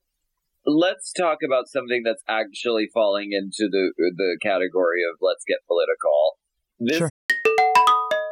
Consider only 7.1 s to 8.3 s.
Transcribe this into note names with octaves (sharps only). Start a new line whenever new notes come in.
A#6
A4
F#5
B5
D#6
D#5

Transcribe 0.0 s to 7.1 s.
let's talk about something that's actually falling into the the category of let's get political. This Sure.